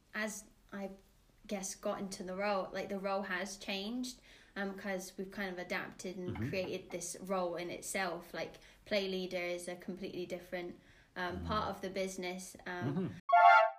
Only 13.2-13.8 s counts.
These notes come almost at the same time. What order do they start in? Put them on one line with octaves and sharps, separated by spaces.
C#6 F5 A5 E5 G5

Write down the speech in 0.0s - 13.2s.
as I guess got into the role like the role has changed um because we've kind of adapted and mm-hmm. created this role in itself like play leader is a completely different um, mm-hmm. part of the business um, mm-hmm.